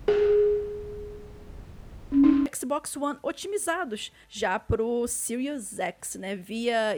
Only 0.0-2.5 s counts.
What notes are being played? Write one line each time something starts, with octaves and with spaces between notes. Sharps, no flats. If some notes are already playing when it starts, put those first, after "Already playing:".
G#4
C#4
D#4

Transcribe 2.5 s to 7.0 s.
Xbox One otimizados já para o Series X, né? Via